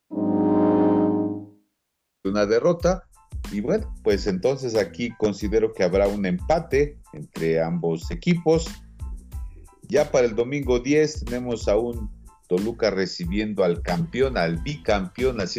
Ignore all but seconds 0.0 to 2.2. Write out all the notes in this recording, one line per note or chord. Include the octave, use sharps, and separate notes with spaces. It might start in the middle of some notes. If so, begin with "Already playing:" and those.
G#2 F#3 G#3 C4 D4 D#4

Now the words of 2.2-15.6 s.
una derrota. Y bueno, pues entonces aquí considero que habrá un empate entre ambos equipos. Ya para el domingo 10 tenemos a un Toluca recibiendo al campeón, al bicampeón, así